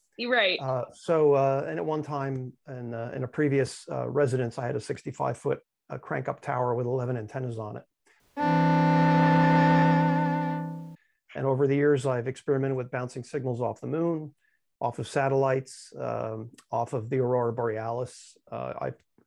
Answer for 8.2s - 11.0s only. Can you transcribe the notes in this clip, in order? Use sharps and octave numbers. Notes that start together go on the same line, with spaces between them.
E3 C4 D4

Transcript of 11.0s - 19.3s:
And over the years, I've experimented with bouncing signals off the moon, off of satellites, um, off of the Aurora Borealis. Uh, I